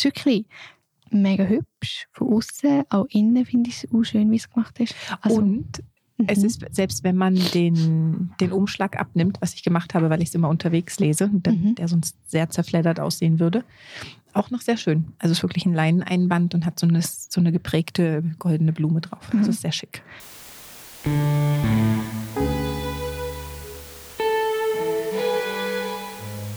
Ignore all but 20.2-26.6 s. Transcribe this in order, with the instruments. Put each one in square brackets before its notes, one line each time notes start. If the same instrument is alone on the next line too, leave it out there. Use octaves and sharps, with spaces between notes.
[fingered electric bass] D3
A2
[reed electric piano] D2 G#4 [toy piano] C#4 [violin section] B4
[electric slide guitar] A4
[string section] E3
G3 B4 G#5
G#2